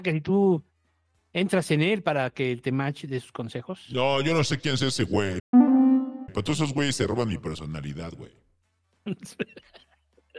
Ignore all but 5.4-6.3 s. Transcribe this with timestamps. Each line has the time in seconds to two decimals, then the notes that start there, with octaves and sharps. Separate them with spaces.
5.53 B3
5.60 D4
5.67 C4